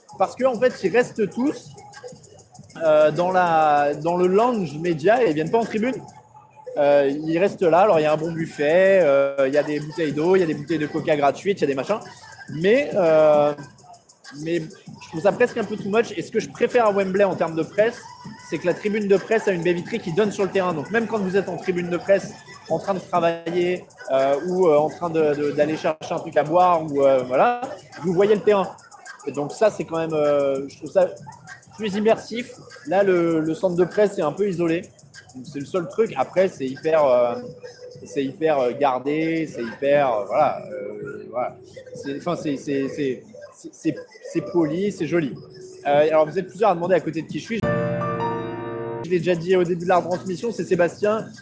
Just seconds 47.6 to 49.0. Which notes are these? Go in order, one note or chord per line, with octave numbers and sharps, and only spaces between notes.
C2 A#2 F3 D5
D6
A#5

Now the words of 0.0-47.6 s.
parce qu'en en fait, ils restent tous euh, dans, la, dans le lounge média et ils viennent pas en tribune. Euh, ils restent là. Alors, il y a un bon buffet, euh, il y a des bouteilles d'eau, il y a des bouteilles de coca gratuites, il y a des machins. Mais, euh, mais je trouve ça presque un peu too much. Et ce que je préfère à Wembley en termes de presse, c'est que la tribune de presse a une baie vitrée qui donne sur le terrain. Donc, même quand vous êtes en tribune de presse, en train de travailler euh, ou euh, en train d'aller chercher un truc à boire, ou voilà, vous voyez le terrain. Donc, ça, c'est quand même, je trouve ça plus immersif. Là, le, centre de presse est un peu isolé. C'est le seul truc. Après, c'est hyper, c'est hyper euh, gardé, c'est hyper, euh, voilà, euh, voilà. Enfin, c'est, poli, c'est joli. Alors, vous êtes plusieurs à demander à côté de qui je suis.